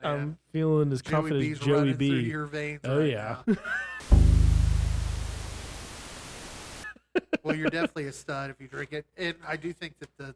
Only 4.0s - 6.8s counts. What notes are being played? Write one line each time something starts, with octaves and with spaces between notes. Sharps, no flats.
G#1 D#2